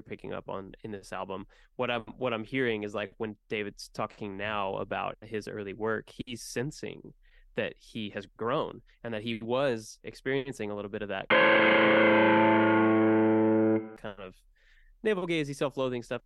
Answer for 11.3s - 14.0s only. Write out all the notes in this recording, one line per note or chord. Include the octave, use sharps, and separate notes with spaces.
A2 C5 C#5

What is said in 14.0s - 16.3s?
kind of navel gazy, self-loathing stuff.